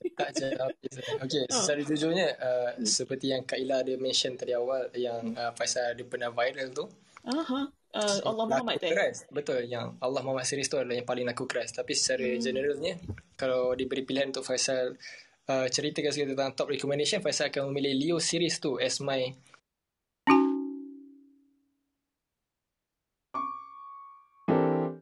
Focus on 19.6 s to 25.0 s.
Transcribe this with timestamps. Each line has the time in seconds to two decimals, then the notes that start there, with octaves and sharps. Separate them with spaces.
20.27 C#4 D#4 F#4 G#5
23.34 C#6 D6
24.48 E3 C4 D4 G4 A4 A#4